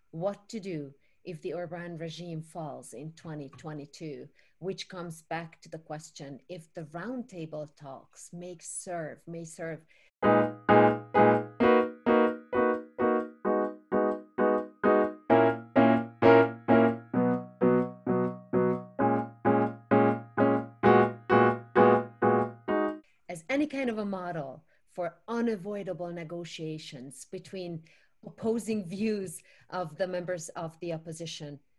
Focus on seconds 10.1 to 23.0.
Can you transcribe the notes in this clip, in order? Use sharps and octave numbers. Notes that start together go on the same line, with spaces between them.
A#2 G#3 D#4 G#4 B4
A#2 G#3 D#4 G#4 B4
A#2 G#3 D#4 G#4 B4
A#3 D#4 F#4 B4
A#3 D#4 F#4 B4
A#3 D#4 F#4 B4
A#3 D#4 F#4 B4
G#3 B3 D#4 F#4
G#3 B3 D#4 F#4
G#3 B3 D#4 F#4
G#3 B3 D#4 F#4
A#2 A#3 C#4 E4 A#4
A#2 A#3 C#4 E4 A#4
A#2 A#3 C#4 E4 A#4
A#2 A#3 C#4 E4 A#4
B2 F#3 B3
B2 F#3 B3
B2 F#3 B3
B2 F#3 B3
A#2 G#3 C#4
A#2 G#3 C#4
A#2 G#3 C#4
A#2 G#3 C#4
A#2 G#3 B3 F#4
A#2 G#3 B3 F#4
A#2 G#3 B3 F#4
A#2 G#3 B3 F#4
G#3 D#4 F#4